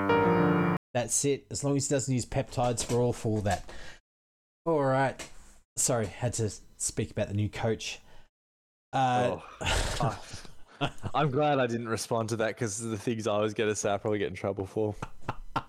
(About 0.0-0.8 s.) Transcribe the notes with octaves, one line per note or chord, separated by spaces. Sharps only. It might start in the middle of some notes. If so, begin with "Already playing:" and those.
Already playing: G2
A1 A#4
F3
D3